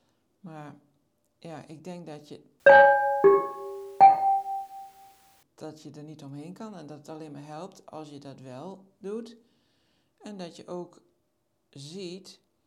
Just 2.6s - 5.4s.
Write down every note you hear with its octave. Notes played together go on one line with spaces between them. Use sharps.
C#5 G#5
G4
G5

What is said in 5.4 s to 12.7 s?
dat je er niet omheen kan en dat het alleen maar helpt als je dat wel doet. En dat je ook ziet